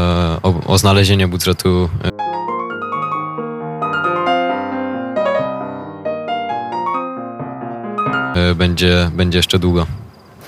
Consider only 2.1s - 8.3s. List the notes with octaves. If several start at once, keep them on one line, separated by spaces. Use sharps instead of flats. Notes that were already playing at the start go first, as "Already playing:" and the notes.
Already playing: G#2
G#5
F3
A#5
A#3 C6
C#6
G#2 F6
D#6
D#2 C#6
D#6
D#3 C#6
A#3
D#2
G2 D#6
F6
F3 D#6
C6
C4 F5
G2
C4
A#2
G3 D#5
C#5
C2 D#5
G2
D#3
A#3 D#5
G2 F5
A#2 G#5
F3 A#5
C#6
C4 D#6
A#2
C2
A#2
G#3
D#6
C2
F6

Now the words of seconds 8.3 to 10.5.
będzie, będzie jeszcze długo.